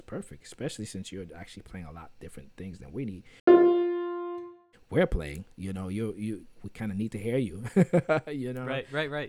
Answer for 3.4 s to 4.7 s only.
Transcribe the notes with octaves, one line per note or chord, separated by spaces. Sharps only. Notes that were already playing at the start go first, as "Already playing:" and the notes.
F4